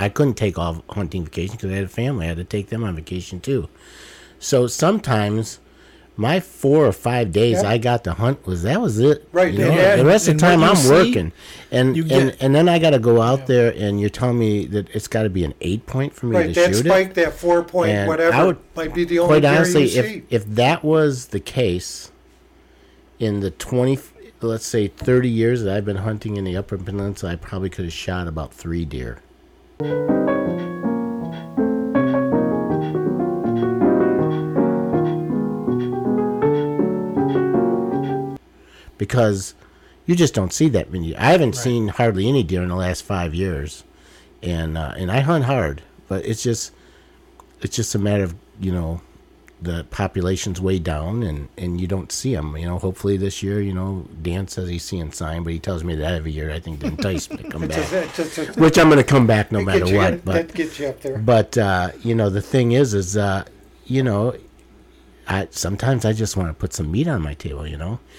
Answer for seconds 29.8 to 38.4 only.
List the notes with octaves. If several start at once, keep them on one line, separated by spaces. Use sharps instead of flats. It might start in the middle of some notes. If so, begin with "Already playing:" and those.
Already playing: D3 A#4
B4
G3 C4 D#4
C#5
F3
A#3 C#4
E3
A3 C4
C3 C#5
C#5
F3 A#3 D#4 A#4
G#4
D#3 G4
F#4
F#3 B3
F4
A#2 F4
F#4
G3 C4 D#4 F4
F#4
D#3
F#3 A#3 C#4
D#3 F4
G#3 B3
B2 F#4
G4
G#3 B3
G#4
D3 A4
F#3 A3
C#3 G4
F#4
F#3 A#3 C#4 F4
F#4
C#3 G4
G4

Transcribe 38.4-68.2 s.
Because you just don't see that many. I haven't seen hardly any deer in the last five years, and uh, and I hunt hard, but it's just it's just a matter of you know the population's way down and and you don't see them you know. Hopefully this year you know dan says he's seeing sign but he tells me that every year. I think to entice me to come back a- it's a- which i'm going to come back no matter what but that gets you up there. but uh you know the thing is is uh you know i sometimes i just want to put some meat on my table you know.